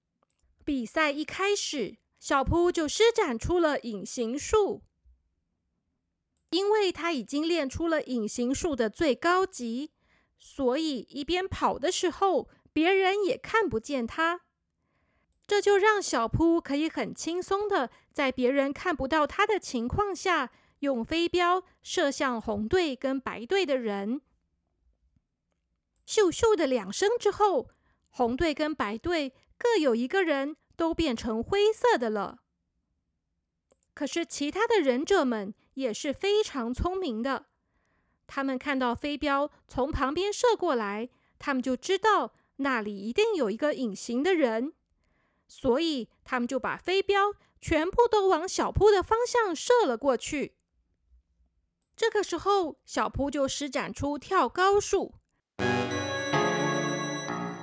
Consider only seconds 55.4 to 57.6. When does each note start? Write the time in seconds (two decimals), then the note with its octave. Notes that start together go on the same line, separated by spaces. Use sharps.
55.59 G2 B2 F#4 G#5
55.91 D4 C#5 B6
56.33 D3 F3 A3 G#4
57.28 A#1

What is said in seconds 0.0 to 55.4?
比赛一开始，小扑就施展出了隐形术，因为他已经练出了隐形术的最高级，所以一边跑的时候，别人也看不见他。这就让小扑可以很轻松的在别人看不到他的情况下。用飞镖射向红队跟白队的人，咻咻的两声之后，红队跟白队各有一个人都变成灰色的了。可是其他的忍者们也是非常聪明的，他们看到飞镖从旁边射过来，他们就知道那里一定有一个隐形的人，所以他们就把飞镖全部都往小扑的方向射了过去。这个时候，小扑就施展出跳高术，